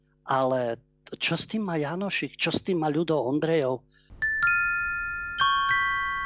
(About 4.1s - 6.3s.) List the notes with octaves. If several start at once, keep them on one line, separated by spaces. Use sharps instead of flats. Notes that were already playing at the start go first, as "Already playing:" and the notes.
A6
F6 D#7
C#6 G6 G7
G6 B6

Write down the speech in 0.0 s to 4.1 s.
Ale čo s tým má Janošik? Čo s tým má Ľudo Ondrejov?